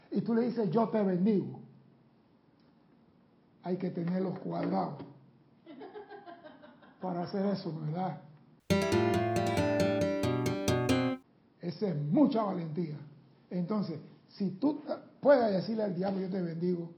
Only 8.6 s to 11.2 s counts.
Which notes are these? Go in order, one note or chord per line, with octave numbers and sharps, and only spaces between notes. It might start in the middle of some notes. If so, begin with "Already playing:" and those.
G3
E4
A2 F4
A2
G3
E4
A2 D4
G3
G3
B2
G3
B2
B2 C4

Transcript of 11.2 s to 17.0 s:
Esa es mucha valentía. Entonces, si tú puedes decirle al diablo, yo te bendigo,